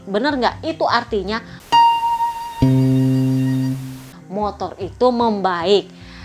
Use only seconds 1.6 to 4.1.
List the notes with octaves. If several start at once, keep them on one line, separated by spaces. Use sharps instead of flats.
A#5
C3